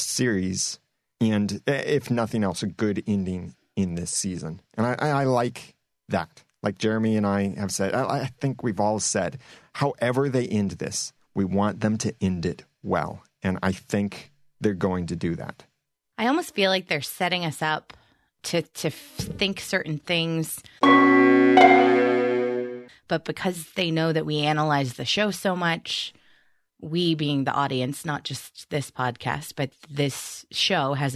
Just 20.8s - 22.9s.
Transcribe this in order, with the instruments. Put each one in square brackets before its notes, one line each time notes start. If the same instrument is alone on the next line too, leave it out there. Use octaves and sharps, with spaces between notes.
[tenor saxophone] B2 [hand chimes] C#4 B6 [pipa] C#6
[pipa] F5 F#5